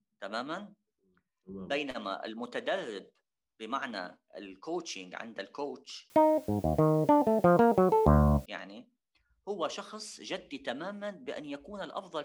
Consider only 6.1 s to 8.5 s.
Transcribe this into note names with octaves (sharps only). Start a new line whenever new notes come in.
D#4
G#2
D#2
D#3
D4
A3
F3
A#3
F#3
A4
D2